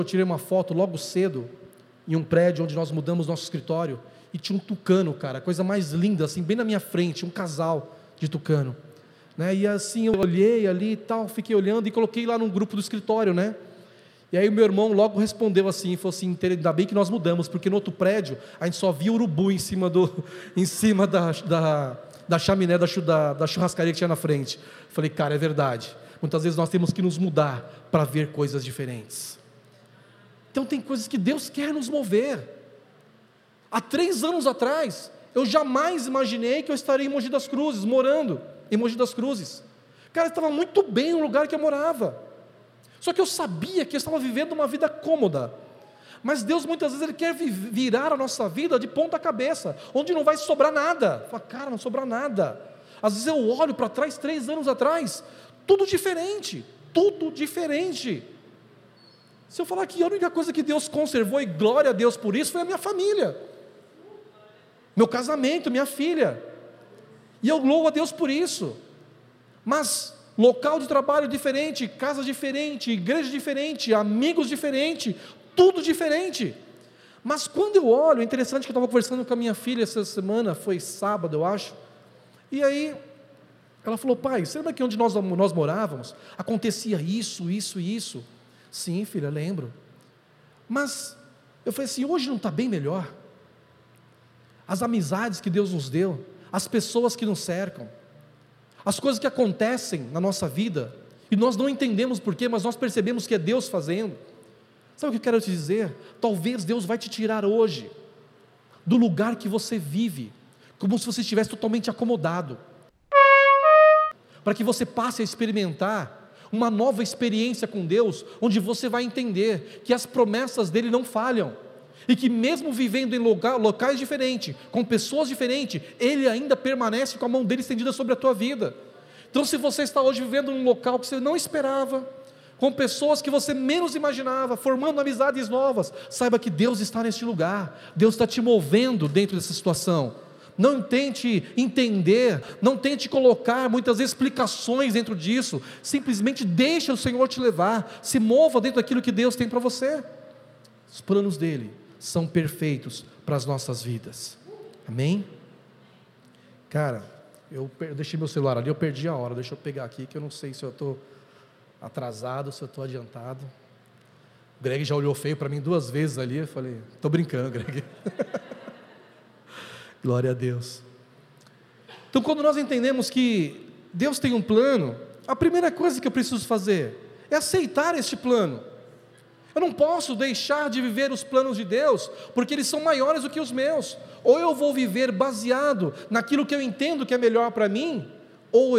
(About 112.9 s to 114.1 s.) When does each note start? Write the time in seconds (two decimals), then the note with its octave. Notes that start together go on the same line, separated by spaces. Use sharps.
113.14 C#5
113.64 D#5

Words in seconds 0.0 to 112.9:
eu tirei uma foto logo cedo em um prédio onde nós mudamos nosso escritório e tinha um tucano, cara, coisa mais linda, assim, bem na minha frente, um casal de tucano. Né? E assim eu olhei ali e tal, fiquei olhando e coloquei lá no grupo do escritório, né? E aí o meu irmão logo respondeu assim, falou assim, ainda bem que nós mudamos, porque no outro prédio a gente só via urubu em cima, do, em cima da, da, da chaminé da, da, da churrascaria que tinha na frente. Falei, cara, é verdade. Muitas vezes nós temos que nos mudar para ver coisas diferentes. Então tem coisas que Deus quer nos mover. Há três anos atrás, eu jamais imaginei que eu estaria em Mogi das Cruzes, morando em Mogi das Cruzes. Cara, estava muito bem no lugar que eu morava. Só que eu sabia que eu estava vivendo uma vida cômoda. Mas Deus muitas vezes ele quer virar a nossa vida de ponta cabeça, onde não vai sobrar nada. Fala, cara, não sobra nada. Às vezes eu olho para trás, três anos atrás, tudo diferente, tudo diferente. Se eu falar que a única coisa que Deus conservou, e glória a Deus por isso, foi a minha família, meu casamento, minha filha. E eu louvo a Deus por isso. Mas local de trabalho diferente, casa diferente, igreja diferente, amigos diferente, tudo diferente. Mas quando eu olho, interessante que eu estava conversando com a minha filha essa semana, foi sábado, eu acho, e aí ela falou, pai, você lembra que onde nós, nós morávamos acontecia isso, isso e isso? Sim, filha, lembro. Mas eu falei assim, hoje não está bem melhor? As amizades que Deus nos deu, as pessoas que nos cercam, as coisas que acontecem na nossa vida, e nós não entendemos porquê, mas nós percebemos que é Deus fazendo. Sabe o que eu quero te dizer? Talvez Deus vai te tirar hoje do lugar que você vive, como se você estivesse totalmente acomodado,